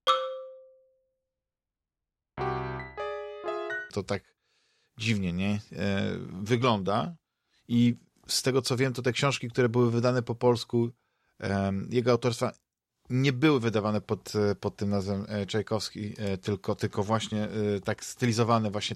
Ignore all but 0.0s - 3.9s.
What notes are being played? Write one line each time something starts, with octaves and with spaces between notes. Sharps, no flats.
C5 D6 E6
C2 F#4 G4
B6
G#4 D5
F4 G#4 E5
F#6 A#6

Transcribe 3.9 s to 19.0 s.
to tak dziwnie, nie? Wygląda. I z tego co wiem, to te książki, które były wydane po polsku, jego autorstwa nie były wydawane pod, pod tym nazwem e, Czajkowski, e, tylko, tylko właśnie e, tak stylizowane właśnie